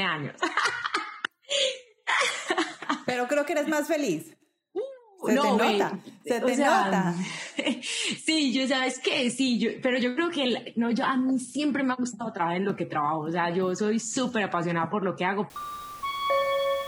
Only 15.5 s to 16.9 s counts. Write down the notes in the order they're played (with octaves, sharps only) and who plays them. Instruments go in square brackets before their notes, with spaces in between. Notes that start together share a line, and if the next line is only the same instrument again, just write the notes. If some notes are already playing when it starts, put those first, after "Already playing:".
[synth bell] D6
[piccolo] C#6
[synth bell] C#5